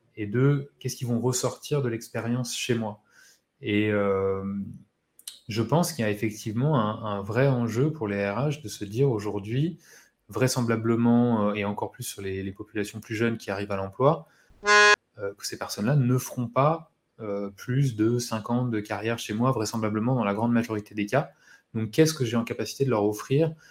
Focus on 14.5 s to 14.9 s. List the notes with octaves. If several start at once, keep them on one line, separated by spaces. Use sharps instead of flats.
G#3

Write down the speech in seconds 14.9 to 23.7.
euh, que ces personnes-là ne feront pas plus de 5 ans de carrière chez moi, vraisemblablement dans la grande majorité des cas. Donc qu'est-ce que j'ai en capacité de leur offrir